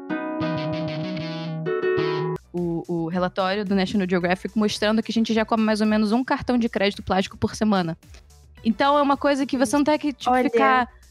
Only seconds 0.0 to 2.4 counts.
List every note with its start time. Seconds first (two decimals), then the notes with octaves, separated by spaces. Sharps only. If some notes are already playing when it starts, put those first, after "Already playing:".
Already playing: C#4 F#4
0.10 B3 D#4
0.41 E3 B3 D#4
0.57 D#3
0.73 E3
0.88 D#3
1.04 F#3
1.20 E3
1.66 F#4 A4
1.82 F#4 A4
1.97 D#3 E4 G#4